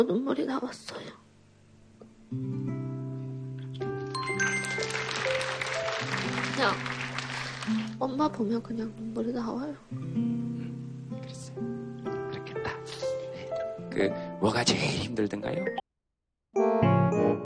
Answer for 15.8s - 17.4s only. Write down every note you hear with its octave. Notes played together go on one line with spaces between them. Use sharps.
A3 A#3 G4
A2 C#3 F3 C#4
G2 A#2 G#3 G#4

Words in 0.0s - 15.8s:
눈물이 나왔어요. 그냥 엄마 보면 그냥 눈물이 나와요. 그렇겠다. 그 뭐가 제일 힘들던가요?